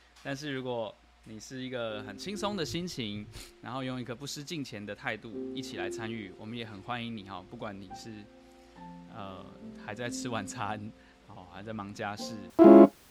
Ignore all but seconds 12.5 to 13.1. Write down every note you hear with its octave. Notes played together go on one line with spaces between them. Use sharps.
G#3 C#4 E4 F4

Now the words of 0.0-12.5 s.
但是如果你是一个很轻松的心情，然后用一个不失敬虔的态度一起来参与，我们也很欢迎你哈。不管你是呃还在吃晚餐，哦还在忙家事，